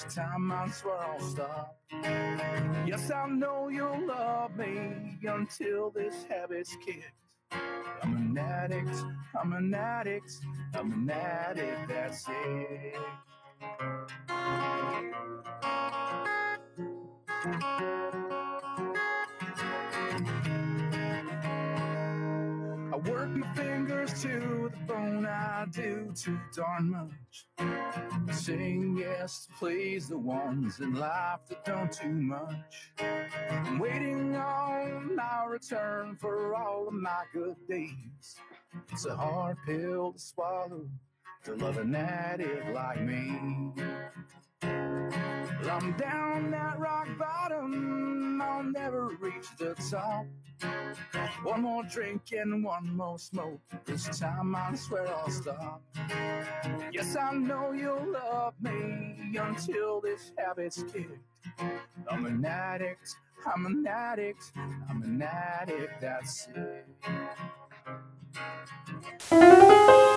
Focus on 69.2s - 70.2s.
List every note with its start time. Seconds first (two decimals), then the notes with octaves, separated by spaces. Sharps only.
69.32 E4
69.41 F4
69.50 F#4
69.60 G4
69.69 G#4
69.88 C5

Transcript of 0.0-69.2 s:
time I swear I'll stop. Yes, I know you'll love me until this habit's kicked. I'm an addict, I'm an addict, I'm an addict, that's it. To the bone, I do too darn much. Saying yes to please the ones in life that don't too much. I'm waiting on my return for all of my good deeds. It's a hard pill to swallow to love an addict like me. I'm down that rock bottom, I'll never reach the top. One more drink and one more smoke. This time I swear I'll stop. Yes, I know you'll love me until this habit's kicked. I'm an addict, I'm an addict, I'm an addict, that's it.